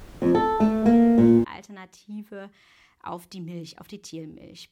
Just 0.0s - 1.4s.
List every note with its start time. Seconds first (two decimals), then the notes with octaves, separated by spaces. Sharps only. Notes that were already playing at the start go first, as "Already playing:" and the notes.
0.22 F2
0.35 A4
0.60 A3
0.86 A#3
1.18 A#2